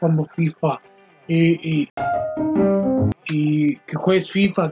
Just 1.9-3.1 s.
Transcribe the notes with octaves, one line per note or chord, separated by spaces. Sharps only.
F5
D#5
D#4
G3
C4
G#2